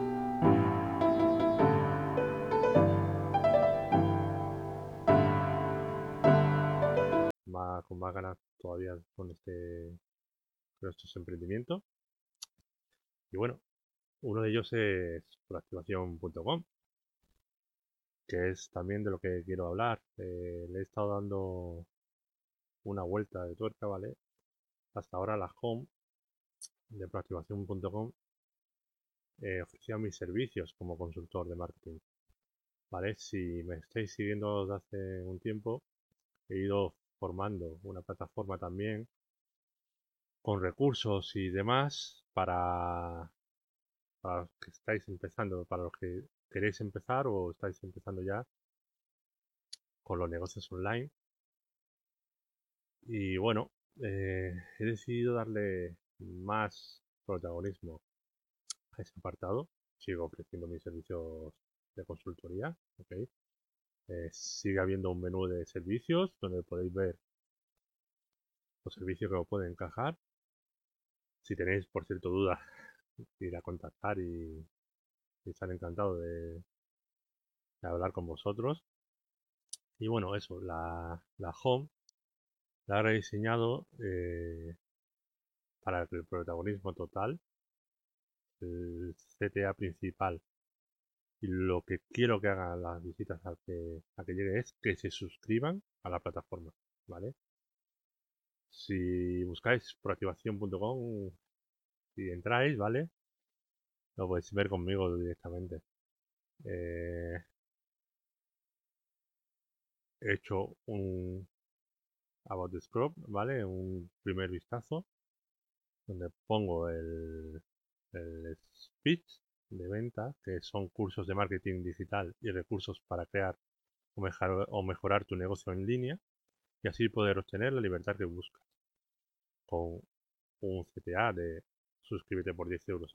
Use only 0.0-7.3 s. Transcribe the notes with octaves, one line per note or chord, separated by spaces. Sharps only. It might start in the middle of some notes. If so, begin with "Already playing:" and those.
Already playing: B1 B2 G4
A1 G2 E3
E4
E4
E4
A1 G2 D3 A4
B4
A4
B4
G1 G2 E3 D5
G5
E5
D5
E5
G1 G2 E3 G5
A1 G2 D3 E5
G1 G2 D3 E5
D5
B4
E4